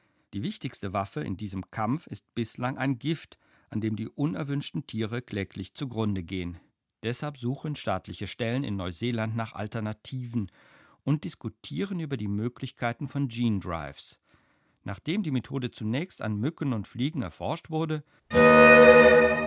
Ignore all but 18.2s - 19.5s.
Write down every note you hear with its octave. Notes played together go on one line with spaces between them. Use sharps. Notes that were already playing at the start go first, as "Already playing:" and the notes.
D#2 B4 D#5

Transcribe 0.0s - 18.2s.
Die wichtigste Waffe in diesem Kampf ist bislang ein Gift, an dem die unerwünschten Tiere kläglich zugrunde gehen. Deshalb suchen staatliche Stellen in Neuseeland nach Alternativen und diskutieren über die Möglichkeiten von Gene Drives. Nachdem die Methode zunächst an Mücken und Fliegen erforscht wurde,